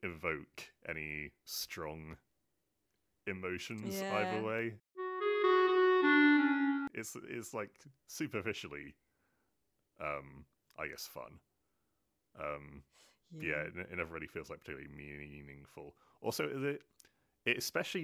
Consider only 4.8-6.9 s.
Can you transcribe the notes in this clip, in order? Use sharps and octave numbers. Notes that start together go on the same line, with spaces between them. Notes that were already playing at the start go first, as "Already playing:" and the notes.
F#4
G#4
F#4
F#4
D4
C#4